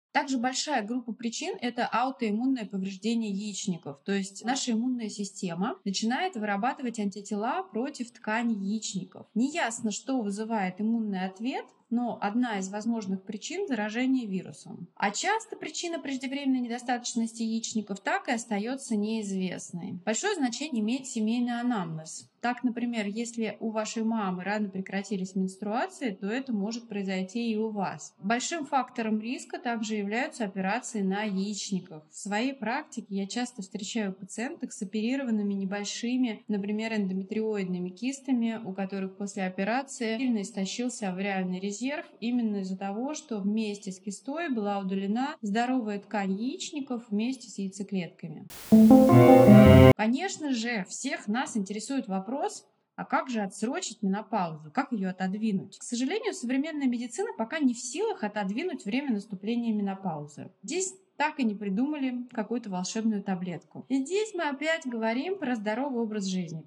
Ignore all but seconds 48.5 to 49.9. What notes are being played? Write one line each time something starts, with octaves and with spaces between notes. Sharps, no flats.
A3
C4
B2 F4
C4
C3 G#3
F#2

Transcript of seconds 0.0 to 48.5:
Также большая группа причин– это аутоиммунное повреждение яичников. То есть наша иммунная система начинает вырабатывать антитела против ткани яичников. Неясно, что вызывает иммунный ответ, но одна из возможных причин– заражение вирусом. А часто причина преждевременной недостаточности яичников так и остается неизвестной. Большое значение имеет семейный анамнез. Так, например, если у вашей мамы рано прекратились менструации, то это может произойти и у вас. Большим фактором риска также являются операции на яичниках. В своей практике я часто встречаю пациенток с оперированными небольшими, например, эндометриоидными кистами, у которых после операции сильно истощился авриальный резерв резерв именно из-за того, что вместе с кистой была удалена здоровая ткань яичников вместе с яйцеклетками.